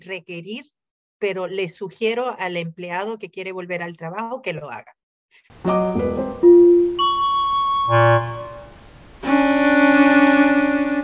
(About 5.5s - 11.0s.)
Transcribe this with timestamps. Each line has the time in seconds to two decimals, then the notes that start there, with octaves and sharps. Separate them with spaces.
5.65 F#3 F#4 D#5 D6
5.95 E1 B4
6.17 C4 C5
6.43 F4
6.99 C#6 F#7
7.88 A#2
9.24 C#4 D4